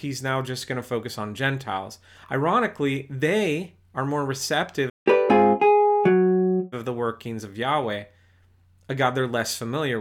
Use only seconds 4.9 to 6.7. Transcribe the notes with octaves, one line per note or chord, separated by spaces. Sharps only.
G4 A4 B4 D5
G#2 C4 F4 G#4
G#4
F#3